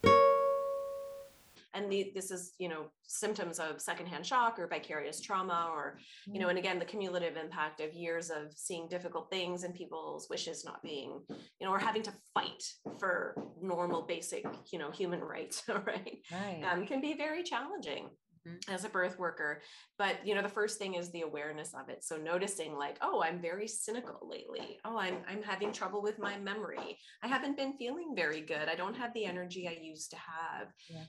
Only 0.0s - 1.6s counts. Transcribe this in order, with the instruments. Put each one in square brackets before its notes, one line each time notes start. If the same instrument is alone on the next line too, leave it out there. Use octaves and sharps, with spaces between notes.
[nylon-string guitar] A#4 C#5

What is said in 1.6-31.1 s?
And the, this is, you know, symptoms of secondhand shock or vicarious trauma, or you know, hmm. and again, the cumulative impact of years of seeing difficult things and people's wishes not being, you know, or having to fight for normal, basic, you know, human rights. Right right? Um, can be very challenging mm-hmm. as a birth worker but you know the first thing is the awareness of it so noticing like oh i'm very cynical lately oh i'm i'm having trouble with my memory i haven't been feeling very good i don't have the energy i used to have yeah.